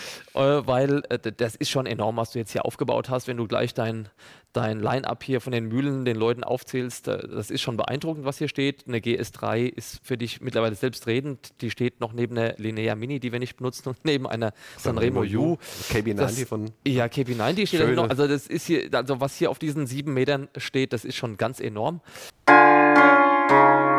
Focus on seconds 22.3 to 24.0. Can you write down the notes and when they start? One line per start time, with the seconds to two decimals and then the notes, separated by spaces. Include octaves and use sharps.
22.47 D3 F4 G#5
22.96 C#4 C6
23.49 C#3 D#4